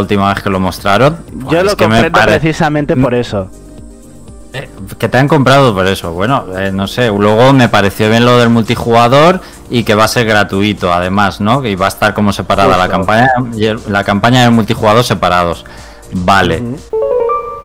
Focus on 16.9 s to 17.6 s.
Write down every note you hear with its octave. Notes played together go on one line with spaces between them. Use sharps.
A4
C#5
B4
A#4
D6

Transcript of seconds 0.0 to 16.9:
última vez que lo mostraron. Yo lo comprendo precisamente por eso. Eh, que te han comprado por eso. Bueno, eh, no sé. Luego me pareció bien lo del multijugador y que va a ser gratuito, además, ¿no? Que va a estar como separada la campaña y la campaña y el multijugador separados. Vale.